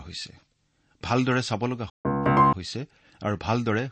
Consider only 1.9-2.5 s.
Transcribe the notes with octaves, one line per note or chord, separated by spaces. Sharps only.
C#2
C#2
C6